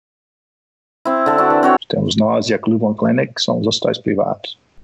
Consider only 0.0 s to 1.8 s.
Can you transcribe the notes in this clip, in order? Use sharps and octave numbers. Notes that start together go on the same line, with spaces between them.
C4 E4
D3 A4
D4 F#4
E3
C4 F#4 C#5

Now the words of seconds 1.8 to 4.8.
Temos nós e a Cleveland Clinic, que são os hospitais privados.